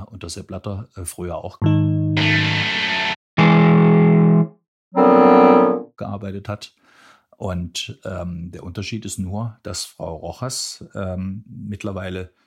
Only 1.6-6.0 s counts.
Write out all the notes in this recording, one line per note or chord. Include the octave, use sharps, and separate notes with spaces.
G#2 D#3 D#4
F#2 A3
E3 G#3 G#4
A#2 D3 F#3 G3 B3 C4